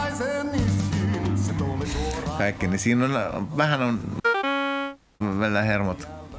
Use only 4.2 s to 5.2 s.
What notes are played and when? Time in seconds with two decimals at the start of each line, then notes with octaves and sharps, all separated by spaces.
4.25 A#4
4.34 G4
4.43 C#4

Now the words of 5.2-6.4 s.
vielä hermot